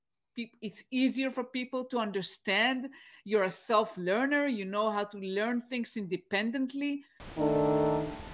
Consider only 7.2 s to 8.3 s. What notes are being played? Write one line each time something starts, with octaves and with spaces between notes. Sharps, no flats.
D#3 A3 D4 A4